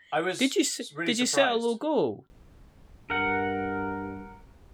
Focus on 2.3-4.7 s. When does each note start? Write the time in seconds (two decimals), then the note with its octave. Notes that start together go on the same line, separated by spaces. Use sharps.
3.10 G2 A#4 F#5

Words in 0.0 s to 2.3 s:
I was. Did you really did you set a surprised. low goal?